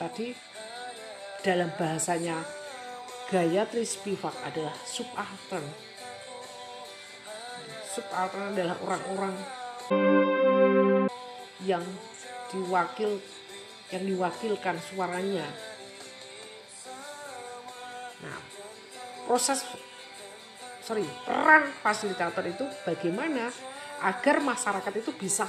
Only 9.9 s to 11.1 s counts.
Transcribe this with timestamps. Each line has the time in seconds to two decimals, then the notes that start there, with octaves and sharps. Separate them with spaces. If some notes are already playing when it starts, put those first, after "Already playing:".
Already playing: G3 D4 C5
10.36 G3 C4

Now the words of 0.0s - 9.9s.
tadi dalam bahasanya Gayatri Spivak adalah subaltern. Subaltern adalah orang-orang